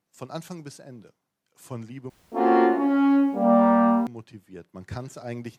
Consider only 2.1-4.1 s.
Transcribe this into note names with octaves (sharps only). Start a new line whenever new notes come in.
A3 A#3 C4 C#4 F4 F#4
C#4
G3 A#3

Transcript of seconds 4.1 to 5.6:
motiviert. Man kann es eigentlich